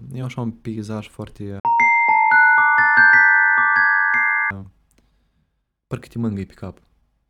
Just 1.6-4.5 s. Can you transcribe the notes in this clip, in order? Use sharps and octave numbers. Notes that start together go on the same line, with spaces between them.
A#5
C7
A5
F#6
D6
A6
G6
B6
D6
G#6
C7